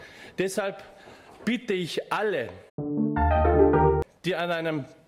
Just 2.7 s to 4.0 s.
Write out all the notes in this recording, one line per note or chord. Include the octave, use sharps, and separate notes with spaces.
D3
A3
D#2 F5 A5
D#2 D#5 G5
F4 A4
D3 G4
D#2 G4 A#4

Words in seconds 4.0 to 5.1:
die an, einem,